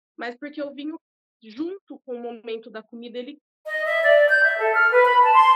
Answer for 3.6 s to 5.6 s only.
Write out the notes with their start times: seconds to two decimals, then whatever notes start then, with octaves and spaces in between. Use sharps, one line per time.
3.66 D#5
3.86 E5
4.02 D5
4.29 G6
4.44 E5
4.58 A4
4.74 F6
4.91 B4
5.05 B5
5.23 A5
5.34 C6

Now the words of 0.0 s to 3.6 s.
mas porque o vinho, junto com o momento da comida, ele